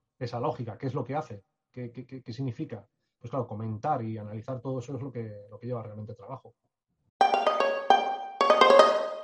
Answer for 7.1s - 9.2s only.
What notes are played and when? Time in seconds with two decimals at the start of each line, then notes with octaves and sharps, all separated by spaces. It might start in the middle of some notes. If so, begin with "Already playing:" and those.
7.21 G5
7.34 F5
7.47 D#5
7.60 C#5
7.90 G5
8.41 C#5
8.50 D#5
8.61 C5
8.70 C#5
8.79 D#5